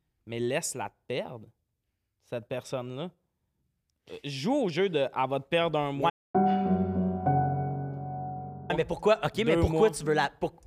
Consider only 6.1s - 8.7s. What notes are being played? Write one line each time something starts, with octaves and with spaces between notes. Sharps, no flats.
G3 F#5
F#2
F#2
C#3 F#5